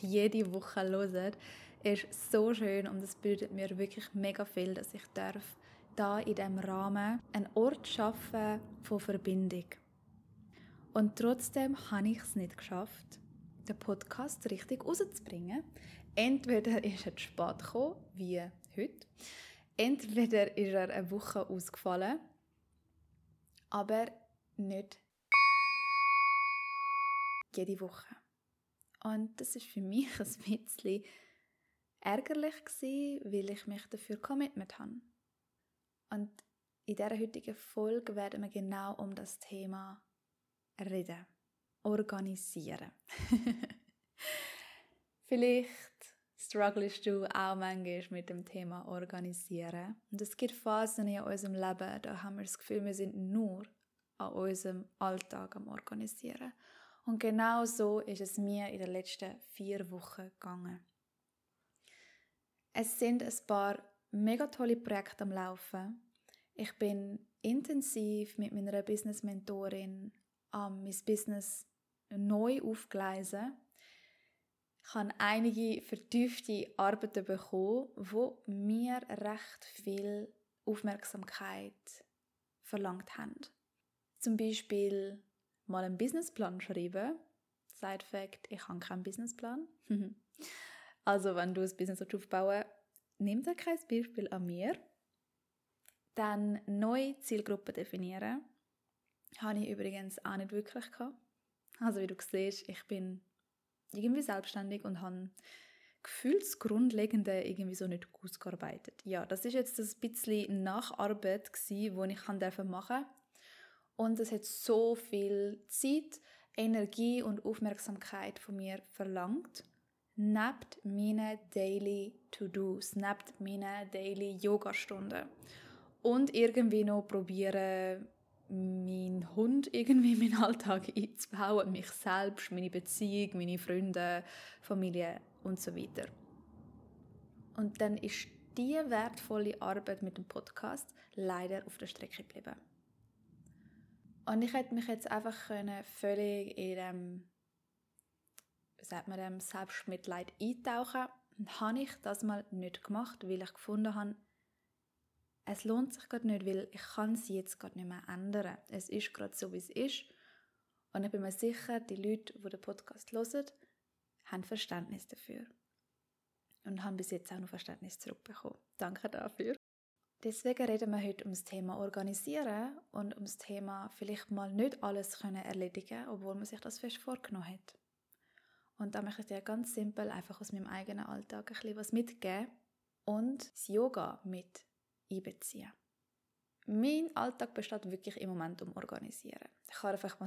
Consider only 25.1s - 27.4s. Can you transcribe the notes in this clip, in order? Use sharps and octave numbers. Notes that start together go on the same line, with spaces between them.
C#6 C#7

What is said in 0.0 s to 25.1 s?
jede Woche hören, ist so schön und es bedeutet mir wirklich mega viel, dass ich darf da in diesem Rahmen einen Ort schaffen von Verbindung. Und trotzdem habe ich es nicht geschafft, den Podcast richtig rauszubringen. Entweder ist er zu spät gekommen, wie heute, entweder ist er eine Woche ausgefallen, aber nicht